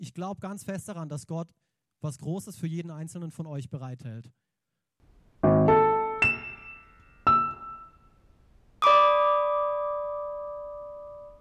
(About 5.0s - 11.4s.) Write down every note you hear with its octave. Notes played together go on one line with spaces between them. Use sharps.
G#1
A4
E7
E6
D5 B5 D6 D#6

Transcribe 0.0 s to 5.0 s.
Ich glaube ganz fest daran, dass Gott was Großes für jeden Einzelnen von euch bereithält.